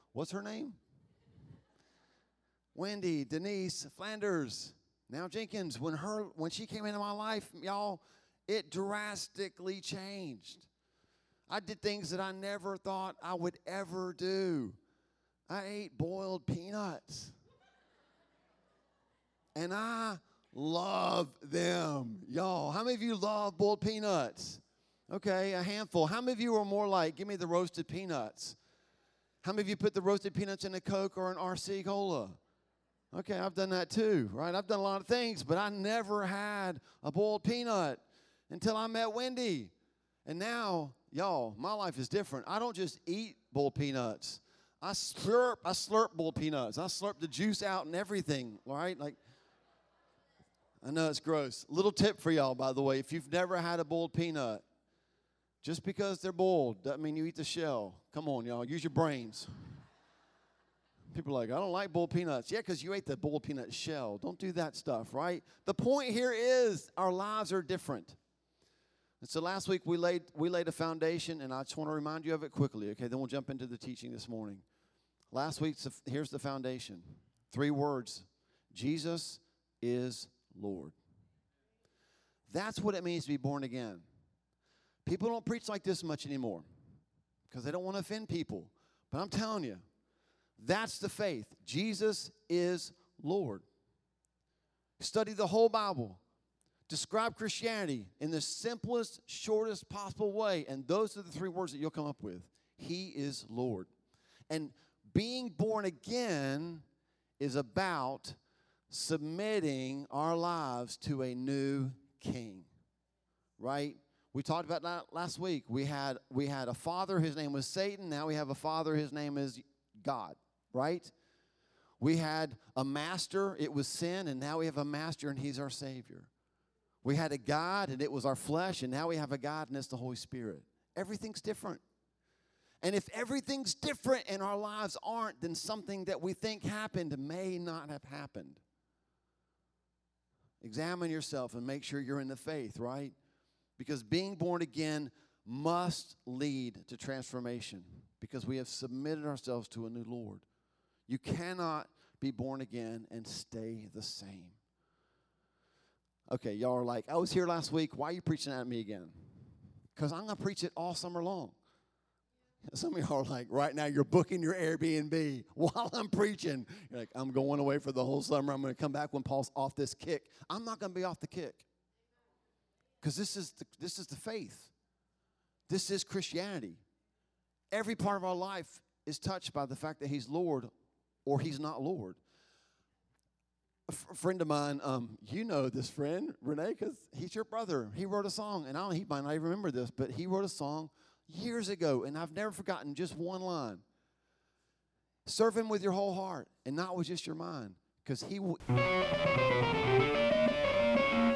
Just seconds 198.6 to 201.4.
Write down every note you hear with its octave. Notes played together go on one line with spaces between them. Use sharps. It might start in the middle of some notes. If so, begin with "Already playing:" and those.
B2
C#5
F#3
E2 D5
E2 D5
C#5
B2 C5
B2 B4
E2 A#4
A4
B2 G4
D3 A4
A#3 D5
A#3 D#5
D3 D5
G2 C#5
D5
A#3
D3 C#5
A#3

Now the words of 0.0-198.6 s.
what's her name? Wendy, Denise, Flanders, now Jenkins, when her when she came into my life, y'all, it drastically changed. I did things that I never thought I would ever do. I ate boiled peanuts. And I love them. Y'all, how many of you love boiled peanuts? Okay, a handful. How many of you are more like, give me the roasted peanuts? How many of you put the roasted peanuts in a Coke or an RC Cola? Okay, I've done that too, right? I've done a lot of things, but I never had a boiled peanut until I met Wendy. And now, y'all, my life is different. I don't just eat boiled peanuts. I slurp, I slurp boiled peanuts. I slurp the juice out and everything, right? Like, I know it's gross. Little tip for y'all, by the way, if you've never had a boiled peanut, just because they're boiled doesn't mean you eat the shell. Come on, y'all, use your brains. People are like, I don't like boiled peanuts. Yeah, because you ate the boiled peanut shell. Don't do that stuff, right? The point here is our lives are different. And so last week we laid we laid a foundation, and I just want to remind you of it quickly. Okay, then we'll jump into the teaching this morning. Last week, here's the foundation. Three words: Jesus is Lord. That's what it means to be born again. People don't preach like this much anymore because they don't want to offend people. But I'm telling you, that's the faith. Jesus is Lord. Study the whole Bible. Describe Christianity in the simplest, shortest possible way. And those are the three words that you'll come up with He is Lord. And being born again is about submitting our lives to a new king, right? We talked about that last week. We had, we had a father, his name was Satan. Now we have a father, his name is God right? We had a master, it was sin, and now we have a master, and he's our Savior. We had a God, and it was our flesh, and now we have a God, and it's the Holy Spirit. Everything's different. And if everything's different and our lives aren't, then something that we think happened may not have happened. Examine yourself and make sure you're in the faith, right? Because being born again must lead to transformation because we have submitted ourselves to a new Lord. You cannot be born again and stay the same. Okay, y'all are like, I was here last week. Why are you preaching at me again? Because I'm going to preach it all summer long. Some of y'all are like, right now you're booking your Airbnb while I'm preaching. You're like, I'm going away for the whole summer. I'm going to come back when Paul's off this kick. I'm not going to be off the kick. Because this, is this is the faith. This is Christianity. Every part of our life is touched by the fact that He's Lord or he's not Lord. A f- friend of mine, um, you know this friend, Renee, because he's your brother. He wrote a song, and I don't, he might not even remember this, but he wrote a song years ago, and I've never forgotten just one line. Serve him with your whole heart and not with just your mind, because he will